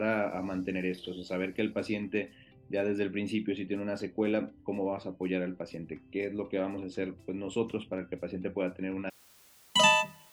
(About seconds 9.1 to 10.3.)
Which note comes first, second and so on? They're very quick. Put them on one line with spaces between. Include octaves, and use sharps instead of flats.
B5 D#5 A5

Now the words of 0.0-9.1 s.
a, a mantener esto, o sea, saber que el paciente ya desde el principio, si tiene una secuela, cómo vas a apoyar al paciente, qué es lo que vamos a hacer pues nosotros para que el paciente pueda tener una